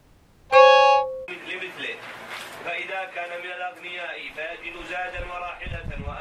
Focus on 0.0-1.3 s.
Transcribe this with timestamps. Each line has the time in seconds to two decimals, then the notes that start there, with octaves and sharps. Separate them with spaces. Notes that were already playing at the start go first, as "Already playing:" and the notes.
0.53 C5 C#5 G#5 C#6